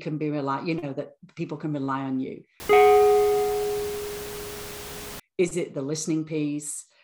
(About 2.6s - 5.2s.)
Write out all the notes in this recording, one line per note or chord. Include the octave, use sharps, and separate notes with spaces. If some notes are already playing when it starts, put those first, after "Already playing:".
G#4 F#5